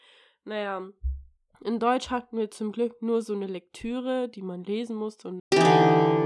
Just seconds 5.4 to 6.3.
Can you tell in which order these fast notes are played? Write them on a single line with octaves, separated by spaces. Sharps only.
G4 E3 D#4 D3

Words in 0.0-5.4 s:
Naja, in Deutsch hatten wir zum Glück nur so eine Lektüre, die man lesen musste und